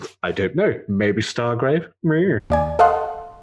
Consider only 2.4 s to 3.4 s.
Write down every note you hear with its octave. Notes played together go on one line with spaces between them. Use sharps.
D#2 D5 G#5
A4 D#5 F5 F#5 C6